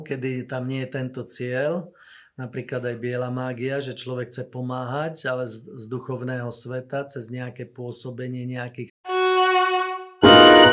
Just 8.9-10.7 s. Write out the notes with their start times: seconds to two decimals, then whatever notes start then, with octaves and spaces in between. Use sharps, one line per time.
9.08 F#4
10.23 B2 D4 D#4 F4 G#4 A#4 F#6